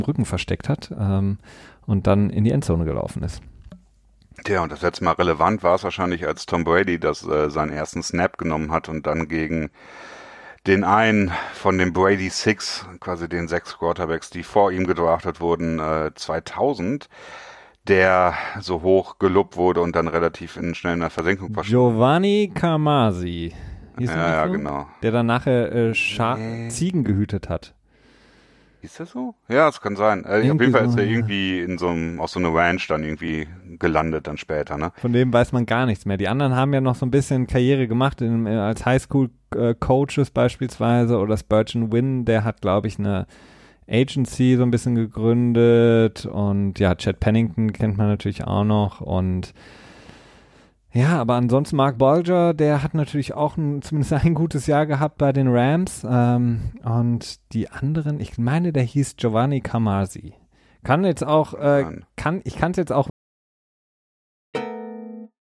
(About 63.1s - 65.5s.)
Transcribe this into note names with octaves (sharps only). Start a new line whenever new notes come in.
A3 B3 A4 A#4